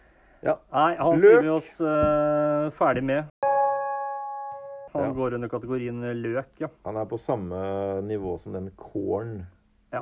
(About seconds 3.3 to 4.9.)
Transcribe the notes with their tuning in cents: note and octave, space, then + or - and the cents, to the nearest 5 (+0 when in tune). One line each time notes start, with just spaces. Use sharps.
C#5 +0 G#5 +0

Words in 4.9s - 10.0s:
Han Ja. går under kategorien løk, ja. Han er på samme nivå som den corn Ja.